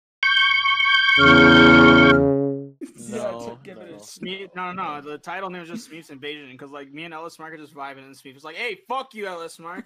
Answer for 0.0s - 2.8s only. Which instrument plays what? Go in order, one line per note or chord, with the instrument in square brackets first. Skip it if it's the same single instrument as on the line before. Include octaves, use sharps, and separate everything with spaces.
[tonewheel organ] C#6 G6
[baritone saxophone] E2 [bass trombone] C#3 [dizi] F6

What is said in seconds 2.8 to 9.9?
No, give it no. a no, no, no. The title name is just Smeef's Invasion because like me and LS Mark are just vibing, and Smeef is like, "Hey, fuck you, LS Mark.